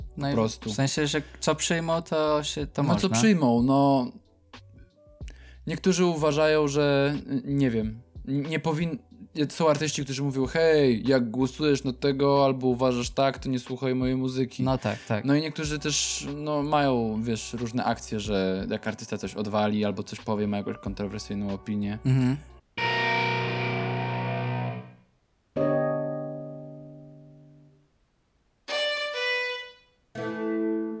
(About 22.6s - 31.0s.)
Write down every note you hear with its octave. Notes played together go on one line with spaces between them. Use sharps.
B1 A#4
D3 B3 D4 G4 C#5 D#5
D5
B4
E3 A3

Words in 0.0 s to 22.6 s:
No i prostu. W sensie, że co przyjmą, to się to no można. co przyjmą, no... Niektórzy uważają, że nie wiem, nie powin... Są artyści, którzy mówią, hej, jak głosujesz na tego albo uważasz tak, to nie słuchaj mojej muzyki. No tak, tak. No i niektórzy też no, mają, wiesz, różne akcje, że jak artysta coś odwali albo coś powie, ma jakąś kontrowersyjną opinię, Mhm.